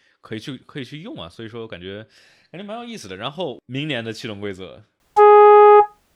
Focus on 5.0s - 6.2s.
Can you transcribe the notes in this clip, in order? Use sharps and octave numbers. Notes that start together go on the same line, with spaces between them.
G#4